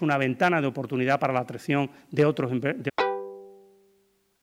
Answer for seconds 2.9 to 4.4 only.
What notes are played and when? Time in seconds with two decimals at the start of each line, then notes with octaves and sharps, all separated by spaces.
2.98 G3 G4 B4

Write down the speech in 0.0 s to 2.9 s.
una ventana de oportunidad para la atracción de, otros, de